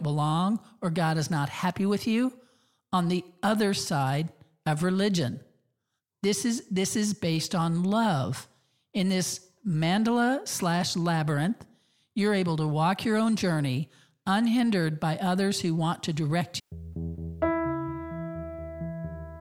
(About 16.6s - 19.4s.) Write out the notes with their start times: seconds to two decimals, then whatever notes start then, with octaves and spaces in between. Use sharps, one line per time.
16.72 E2
16.96 E2
17.18 E2
17.42 D#2 E4
17.66 C#3
17.88 D#2
18.11 E3
18.34 D#2
18.58 D#2
18.81 E3
19.04 D#2